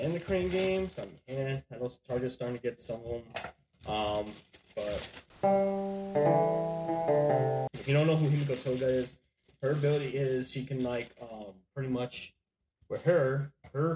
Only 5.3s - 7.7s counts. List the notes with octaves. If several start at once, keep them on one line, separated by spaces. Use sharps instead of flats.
G3
D3
E3
E3
D3
C3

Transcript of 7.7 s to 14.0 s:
if you don't know who Himiko Toga is, her ability is she can like um, pretty much with her, her